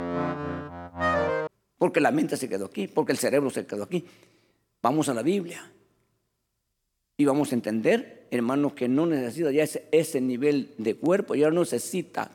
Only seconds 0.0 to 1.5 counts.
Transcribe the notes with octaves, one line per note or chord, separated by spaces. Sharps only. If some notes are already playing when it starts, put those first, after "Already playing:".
Already playing: F2
D3
F2
F2
F2
D#5
D#3 D5
C5